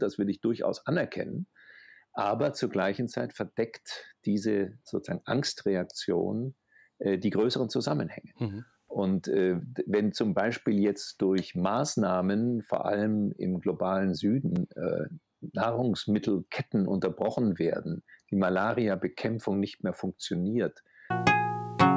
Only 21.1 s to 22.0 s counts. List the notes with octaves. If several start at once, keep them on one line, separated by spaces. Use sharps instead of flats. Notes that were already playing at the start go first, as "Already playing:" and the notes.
Already playing: A#2 F3 F#4
G#4
C#3 F#3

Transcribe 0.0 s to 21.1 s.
Das will ich durchaus anerkennen. Aber zur gleichen Zeit verdeckt diese sozusagen Angstreaktion äh, die größeren Zusammenhänge. Mhm. Und äh, wenn zum Beispiel jetzt durch Maßnahmen, vor allem im globalen Süden, äh, Nahrungsmittelketten unterbrochen werden, die Malaria-Bekämpfung nicht mehr funktioniert